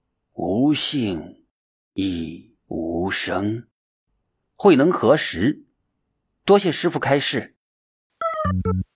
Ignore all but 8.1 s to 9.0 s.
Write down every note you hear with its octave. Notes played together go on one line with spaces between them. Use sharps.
E5
D#5
F#2 D5
F#2 A4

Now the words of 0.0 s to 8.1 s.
无性亦无生。”慧能何时？多谢师傅开示。